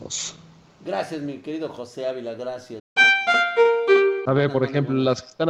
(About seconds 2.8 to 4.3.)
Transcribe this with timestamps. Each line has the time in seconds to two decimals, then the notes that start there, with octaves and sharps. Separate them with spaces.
2.97 G5
3.27 F5
3.57 A#4
3.88 G4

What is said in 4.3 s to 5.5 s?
A ver, por ejemplo, las que están